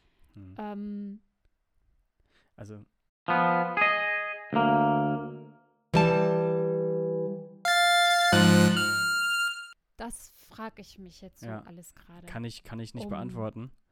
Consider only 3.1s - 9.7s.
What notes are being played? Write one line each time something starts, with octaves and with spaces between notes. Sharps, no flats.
F3 B3
G#4 D#5
D2 A#3
E3 G3 A5
F5 A6
G#2 F3 F#6
F6